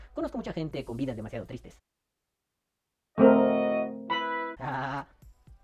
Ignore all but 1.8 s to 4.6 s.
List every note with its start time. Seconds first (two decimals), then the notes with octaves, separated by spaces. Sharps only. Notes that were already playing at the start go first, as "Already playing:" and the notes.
3.18 A3 C4 E4 F#4 A#4 D#5
4.10 E4 B4 B5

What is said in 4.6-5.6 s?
Ah,